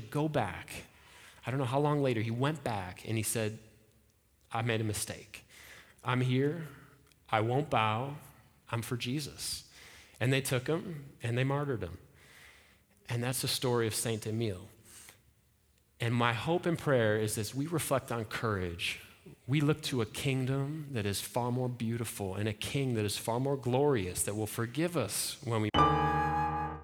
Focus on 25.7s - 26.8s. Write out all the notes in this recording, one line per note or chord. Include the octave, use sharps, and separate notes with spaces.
D#2 D3 G#5 B5 D6 F#7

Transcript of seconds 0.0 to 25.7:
go back I don't know how long later, he went back and he said, I made a mistake. I'm here. I won't bow. I'm for Jesus. And they took him and they martyred him. And that's the story of Saint Emile. And my hope and prayer is as we reflect on courage, we look to a kingdom that is far more beautiful and a king that is far more glorious, that will forgive us when we